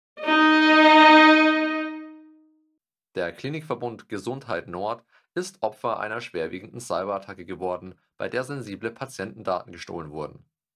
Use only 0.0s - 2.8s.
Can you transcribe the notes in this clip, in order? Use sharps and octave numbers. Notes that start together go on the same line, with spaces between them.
D#4 D#5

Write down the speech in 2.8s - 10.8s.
Der Klinikverbund Gesundheit Nord ist Opfer einer schwerwiegenden Cyberattacke geworden, bei der sensible Patientendaten gestohlen wurden.